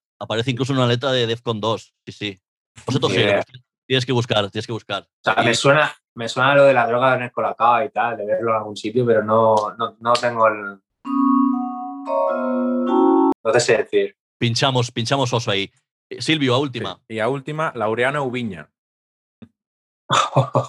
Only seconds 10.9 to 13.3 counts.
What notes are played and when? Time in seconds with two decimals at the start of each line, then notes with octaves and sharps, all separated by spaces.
11.05 B3 C#4 B5 C#6 D#6
11.53 F#5
12.05 C#5 D#5 E5 A#5 C6 C#6
12.27 B3 F4 C5 E6
12.87 C#4 E4 F#4 G5 A5 A#5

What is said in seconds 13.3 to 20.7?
No te sé decir. Pinchamos, pinchamos oso ahí. Eh, Silvio, a última. Y a última, Laureano Ubiña.